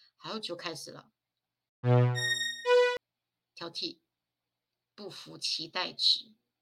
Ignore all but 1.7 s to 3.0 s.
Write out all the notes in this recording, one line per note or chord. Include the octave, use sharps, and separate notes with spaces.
B2
A#6
B4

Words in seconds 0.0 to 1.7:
还有就开始了